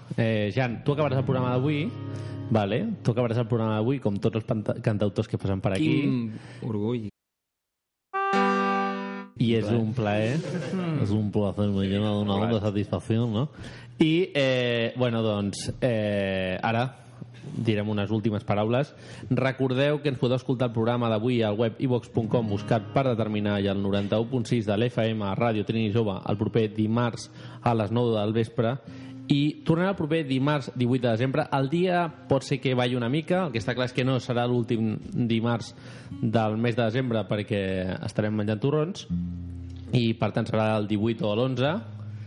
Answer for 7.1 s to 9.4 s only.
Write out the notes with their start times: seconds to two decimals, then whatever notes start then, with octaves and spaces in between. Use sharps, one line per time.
8.15 G4
8.33 G3 B3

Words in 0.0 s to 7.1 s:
eh, Jan, tu acabaràs el programa d'avui vale? tu acabaràs el programa d'avui com tots els cantautors que passen per aquí Quin orgull.